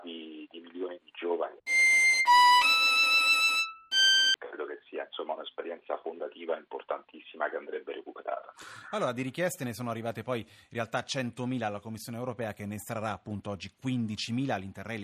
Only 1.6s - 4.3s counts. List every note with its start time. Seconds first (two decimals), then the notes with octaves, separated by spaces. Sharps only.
1.70 C7
2.27 B5
2.64 E6
3.94 G6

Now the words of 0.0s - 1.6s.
di, di, milioni di giovani,